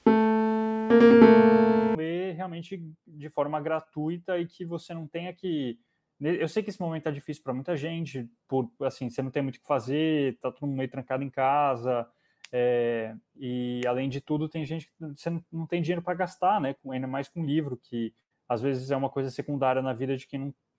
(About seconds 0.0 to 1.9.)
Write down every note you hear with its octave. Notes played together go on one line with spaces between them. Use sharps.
A3
A#3
A#3
A#3
A3